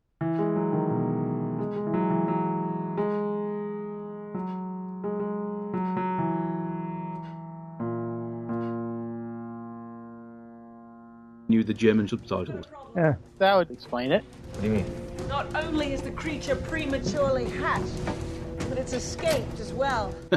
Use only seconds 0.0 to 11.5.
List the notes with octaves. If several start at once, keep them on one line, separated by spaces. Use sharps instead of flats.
E3
G#3
F#3
D#3
B2
G#3
G#3
E3
F#3
E3
F#3
G#3
F#3
G#3
G#3
F#3
F#3
E3
A#2
A#2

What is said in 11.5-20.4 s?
knew the German subtitles. Yeah. That would explain it. What do you mean? Not only is the creature prematurely hatched, but it's escaped as well.